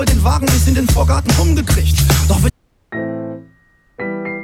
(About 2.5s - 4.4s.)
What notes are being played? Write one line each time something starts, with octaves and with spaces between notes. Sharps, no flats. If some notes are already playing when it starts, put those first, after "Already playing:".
A2 E3 A3 C4 A#6
E3 G3 B3 B6
C7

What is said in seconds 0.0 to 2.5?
den Wagen bis in den Vorgarten rumgekriegt. Doch wir